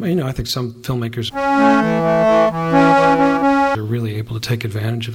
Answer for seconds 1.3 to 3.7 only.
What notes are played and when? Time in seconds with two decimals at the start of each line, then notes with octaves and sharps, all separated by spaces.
1.34 C#4
1.57 A3
1.81 E3
2.03 A3
2.26 E3
2.50 E3
2.72 C#4
2.96 E3
3.18 C#4
3.41 C#4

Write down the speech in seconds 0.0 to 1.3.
you know I think some filmmakers